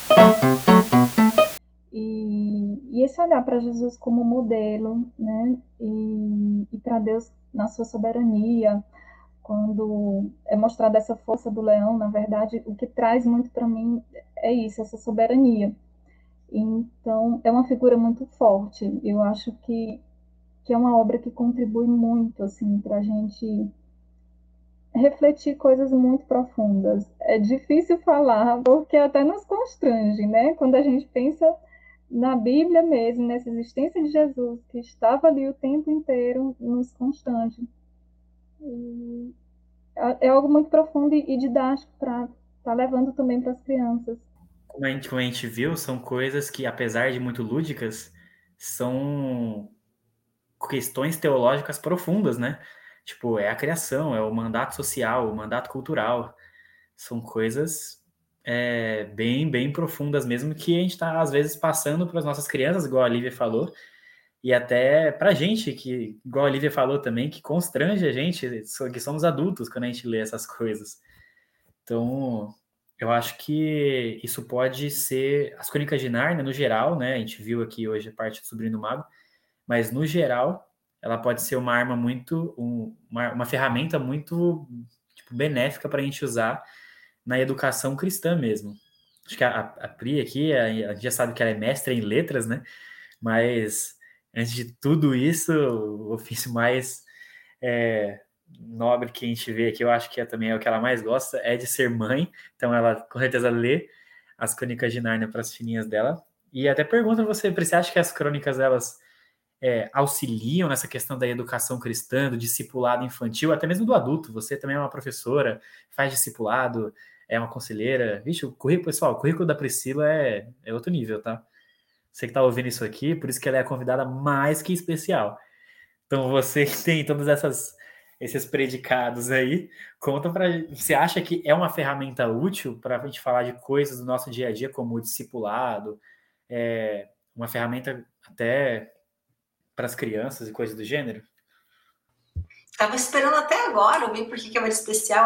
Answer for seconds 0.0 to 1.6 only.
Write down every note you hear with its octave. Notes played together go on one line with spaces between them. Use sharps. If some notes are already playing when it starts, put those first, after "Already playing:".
D#5
F#3 A3 E5
C3
F#3 A3
B2
A3
D#5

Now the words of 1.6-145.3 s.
E, e esse olhar para Jesus como modelo, né? E, e para Deus na sua soberania, quando é mostrada essa força do leão, na verdade, o que traz muito para mim é isso, essa soberania. Então, é uma figura muito forte. Eu acho que, que é uma obra que contribui muito, assim, para a gente refletir coisas muito profundas. É difícil falar, porque até nos constrange, né? Quando a gente pensa na Bíblia mesmo, nessa existência de Jesus, que estava ali o tempo inteiro, nos constrange. É, é algo muito profundo e didático para estar tá levando também para as crianças. Como a, gente, como a gente viu, são coisas que, apesar de muito lúdicas, são questões teológicas profundas, né? Tipo, é a criação, é o mandato social, o mandato cultural. São coisas é, bem, bem profundas mesmo que a gente está, às vezes, passando para as nossas crianças, igual a Lívia falou, e até para a gente, que, igual a Lívia falou também, que constrange a gente, que somos adultos quando a gente lê essas coisas. Então, eu acho que isso pode ser. As Crônicas de Nárnia, no geral, né? A gente viu aqui hoje a parte do Sobrinho do Mago, mas no geral, ela pode ser uma arma muito. Um, uma, uma ferramenta muito tipo, benéfica para a gente usar na educação cristã mesmo. Acho que a, a Pri aqui, a, a gente já sabe que ela é mestra em letras, né? Mas antes de tudo isso, o ofício mais é, nobre que a gente vê aqui, eu acho que é, também é o que ela mais gosta, é de ser mãe. Então ela com certeza lê as crônicas de Nárnia para as filhinhas dela. E até pergunta você, você acha que as crônicas elas é, auxiliam nessa questão da educação cristã, do discipulado infantil, até mesmo do adulto? Você também é uma professora, faz discipulado, é uma conselheira. Vixe, o currículo, pessoal, o currículo da Priscila é, é outro nível, tá? Você que está ouvindo isso aqui, por isso que ela é a convidada mais que especial. Então, você que tem todos essas, esses predicados aí, conta para Você acha que é uma ferramenta útil para a gente falar de coisas do nosso dia a dia, como o discipulado, é, uma ferramenta até para as crianças e coisas do gênero? Estava esperando até agora ouvir por que eu era especial.